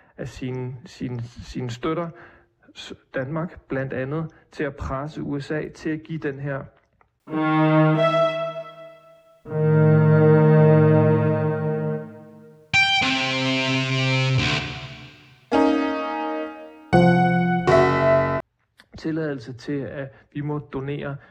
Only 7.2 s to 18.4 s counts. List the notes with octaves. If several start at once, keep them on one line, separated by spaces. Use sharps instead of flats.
D#3
E5
A2 D#3
G5
C3
D2
A#3 C#4 D#4
C2 F3 F#5
F#1 F#4 E5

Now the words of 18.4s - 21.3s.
tilladelse til, at vi må donere